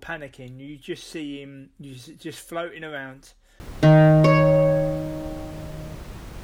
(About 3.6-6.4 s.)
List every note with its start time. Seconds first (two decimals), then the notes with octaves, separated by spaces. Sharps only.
3.83 D#3
4.24 C#5